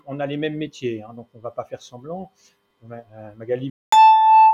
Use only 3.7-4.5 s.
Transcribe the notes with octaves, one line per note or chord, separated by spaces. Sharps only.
A5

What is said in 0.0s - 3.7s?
on a les mêmes métiers, hein, donc on va pas faire semblant. Magali,